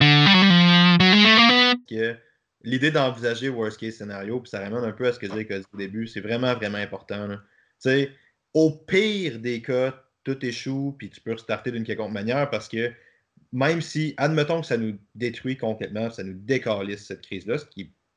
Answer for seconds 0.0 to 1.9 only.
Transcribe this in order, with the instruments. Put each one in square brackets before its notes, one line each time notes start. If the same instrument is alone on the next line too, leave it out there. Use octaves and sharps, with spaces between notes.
[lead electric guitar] D3
G3
F#3
G3
F3
F#3
G#3
A3
A#3
B3